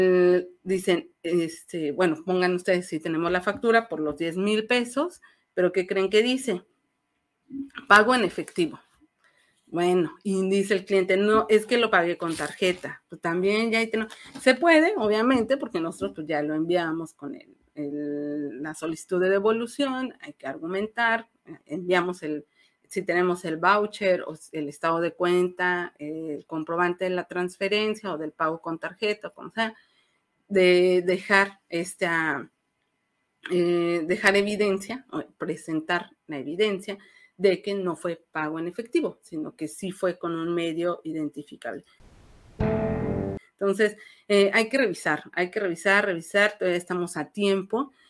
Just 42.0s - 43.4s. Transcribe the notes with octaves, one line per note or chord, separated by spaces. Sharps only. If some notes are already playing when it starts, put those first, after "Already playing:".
E1 D#2 A#2 A3
G2